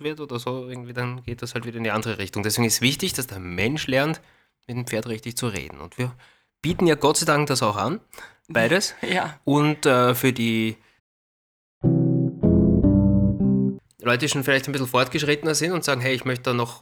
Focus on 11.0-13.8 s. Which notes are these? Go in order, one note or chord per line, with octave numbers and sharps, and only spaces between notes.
C3 E3 F#3
E1 F2 E3 G#3
B1 G2 G3 D4
C3 G3